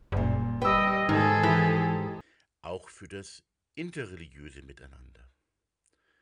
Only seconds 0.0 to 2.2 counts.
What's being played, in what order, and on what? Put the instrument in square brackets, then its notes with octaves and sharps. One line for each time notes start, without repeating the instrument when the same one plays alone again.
[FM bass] F#1 [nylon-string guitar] A#2 G3
[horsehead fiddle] G3 D#5 [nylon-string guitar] B4 [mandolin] G5 E6
[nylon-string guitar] G#2 [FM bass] D#3 [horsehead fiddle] G#4 A4
[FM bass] E3 [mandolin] G4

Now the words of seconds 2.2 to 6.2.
auch für das interreligiöse Miteinander,